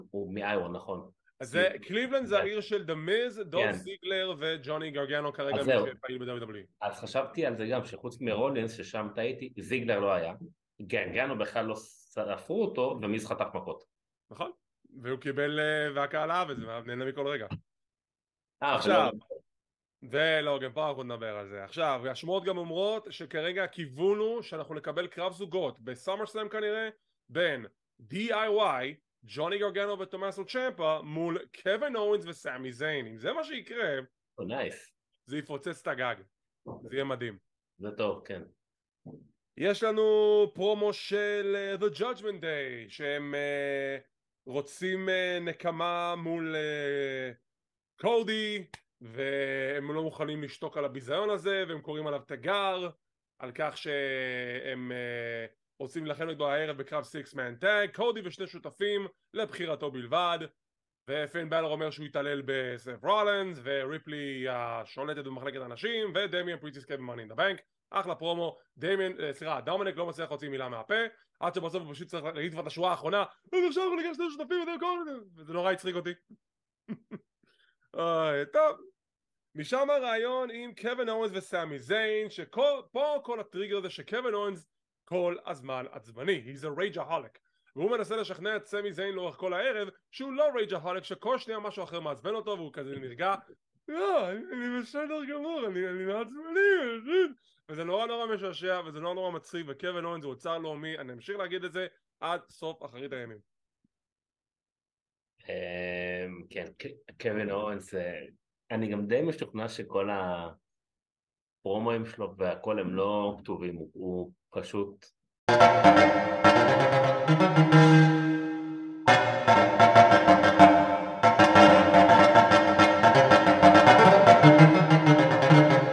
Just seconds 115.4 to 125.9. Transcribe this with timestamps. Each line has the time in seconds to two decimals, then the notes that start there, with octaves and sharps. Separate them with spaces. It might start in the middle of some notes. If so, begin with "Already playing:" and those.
115.49 A#2
115.60 A2
115.84 F#2
115.96 G2
116.44 G2
116.56 A#2
116.68 C3
116.80 C3
116.92 C3
117.04 C3
117.28 D#3
117.40 F#3
117.56 D#3
117.72 D#3
119.08 A#2
119.48 A2
119.56 G2
119.80 A2
119.96 A2
120.11 G2
120.28 F#2
120.43 G2
120.59 F#2
121.23 A2
121.39 G2
121.55 G2
121.68 F#2
121.94 F#2
122.09 A2
122.19 G2
122.35 A2
122.51 G2
122.67 G2
122.79 G2
123.03 A2
123.15 C3
123.31 G2
123.46 F#2
123.63 F#2
123.75 G2
123.87 A#2
123.98 A3
124.05 F#3
124.10 G3
124.27 A2
124.43 D3
124.58 D#3
124.74 F#3
124.90 D#3
125.06 D3
125.18 C3
125.31 A#2
125.42 C3
125.50 D#3
125.54 D3
125.70 C3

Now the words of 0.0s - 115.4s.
הוא מאיווה, נכון. אז זה, קליבלנד זה העיר של דה מיז, דול כן. סיגלר וג'וני גרגנו כרגע מי שפעיל ב-WWE. אז חשבתי על זה גם, שחוץ מרולינס, ששם טעיתי, זיגלר לא היה. גרגנו בכלל לא ספרו אותו, ומיז חטף מכות. נכון, והוא קיבל, אה, והקהל אהב את זה, נהנה מכל רגע. עכשיו, ולוגן פה אנחנו נדבר על זה. עכשיו, השמועות גם אומרות שכרגע הכיוון הוא שאנחנו נקבל קרב זוגות בסאמר סלאם כנראה בין DIY, ג'וני גרגנו ותומאסו צ'מפה מול קווין אורנס וסמי זיין. אם זה מה שיקרה, oh, nice. זה יפוצץ את הגג. זה יהיה מדהים. זה טוב, כן. יש לנו פרומו של uh, The Judgment Day שהם uh, רוצים uh, נקמה מול קודי uh, והם לא מוכנים לשתוק על הביזיון הזה והם קוראים עליו תגר על כך שהם uh, רוצים להילחם נגדו הערב בקרב six man tag קודי ושני שותפים לבחירתו בלבד ופין בלר אומר שהוא יתעלל בסת' רולנס וריפלי השולטת במחלקת הנשים ודמיאן פריסט קייב ב Money in the Bank אחלה פרומו. דמיאן, אה, סליחה דומיניק לא מצליח להוציא מילה מהפה עד שבסוף הוא פשוט צריך להגיד כבר את השורה האחרונה אז עכשיו אנחנו ניגש שני שותפים וזה נורא הצחיק אותי. טוב. משם הרעיון עם קווין אורנס וסמי זיין שפה כל הטריגר זה שקווין אורנס כל הזמן עצבני. He's a rageaholic. והוא מנסה לשכנע את סמי זיין לאורך כל הערב שהוא לא rageaholic שכל שנייה משהו אחר מעצבן אותו והוא כזה נרגע. לא, אני בסדר גמור, אני מעצבני וזה נורא נורא משעשע וזה נורא נורא מצחיק וקווין אורנס הוא אוצר לאומי. אני אמשיך להגיד את זה עד סוף אחרית הימים. אמ, כן, קווין אורנס אני גם די משוכנע שכל הפרומואים שלו והכל הם לא כתובים, הוא פשוט